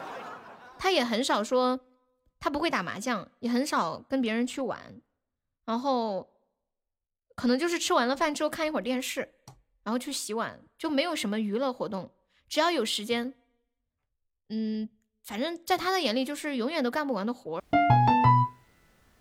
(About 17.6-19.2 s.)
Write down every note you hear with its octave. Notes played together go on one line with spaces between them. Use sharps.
D4 F5
B2 G#5
B3 A5
B2 B5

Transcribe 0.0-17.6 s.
他也很少说，他不会打麻将，也很少跟别人去玩。然后，可能就是吃完了饭之后看一会儿电视，然后去洗碗，就没有什么娱乐活动。只要有时间，嗯，反正在他的眼里就是永远都干不完的活。